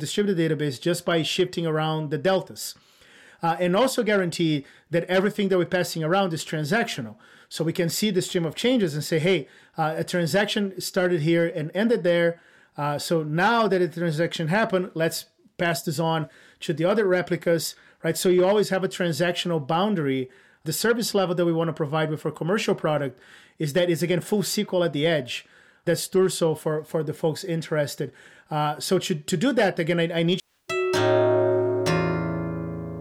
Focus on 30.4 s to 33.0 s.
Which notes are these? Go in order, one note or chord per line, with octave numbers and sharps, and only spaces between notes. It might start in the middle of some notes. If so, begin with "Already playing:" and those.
F#4 E5
A2 C#4 D#4
E2 F4